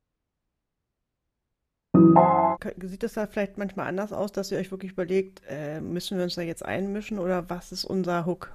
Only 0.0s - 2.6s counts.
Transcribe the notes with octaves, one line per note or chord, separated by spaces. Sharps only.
F#2 E3 E4 D#6
C5 E5 F#5 G#5 A5 C6